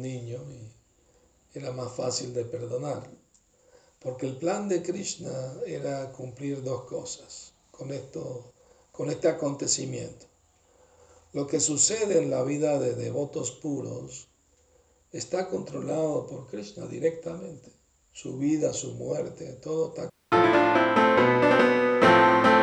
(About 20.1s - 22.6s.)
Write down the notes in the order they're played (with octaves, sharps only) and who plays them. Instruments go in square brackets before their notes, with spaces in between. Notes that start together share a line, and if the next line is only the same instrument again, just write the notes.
[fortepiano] A2 F3 F4 A4
E4
D4 F4
C4 E4
A3 C4
B2 B3
D4
C4
B3
A2 F3 A3 C4
A3 C4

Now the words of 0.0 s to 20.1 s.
niño y era más fácil de perdonar. Porque el plan de Krishna era cumplir dos cosas con, esto, con este acontecimiento. Lo que sucede en la vida de devotos puros, está controlado por Krishna directamente. Su vida, su muerte, todo está